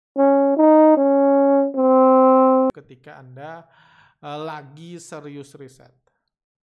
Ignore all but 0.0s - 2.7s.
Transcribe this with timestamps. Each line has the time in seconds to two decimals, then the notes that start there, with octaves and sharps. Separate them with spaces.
0.17 C#4
0.57 D#4
0.97 C#4
1.76 C4